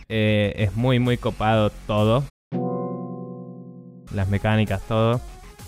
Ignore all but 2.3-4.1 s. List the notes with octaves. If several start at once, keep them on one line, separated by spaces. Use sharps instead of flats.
C3 F3 F#3 B3 F4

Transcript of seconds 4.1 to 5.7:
Las mecánicas, todo.